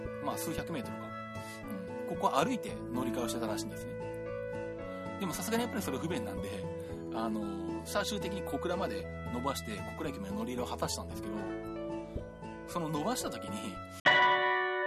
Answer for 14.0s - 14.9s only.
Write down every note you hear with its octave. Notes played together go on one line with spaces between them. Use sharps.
F#4 D5 B5